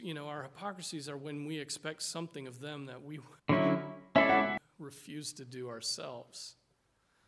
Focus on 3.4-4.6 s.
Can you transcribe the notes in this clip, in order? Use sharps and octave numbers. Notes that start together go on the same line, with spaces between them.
D3 F#3 C#4 E4
C#4 E4 A4 D5 E5
F#5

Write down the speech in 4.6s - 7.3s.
refuse to do ourselves.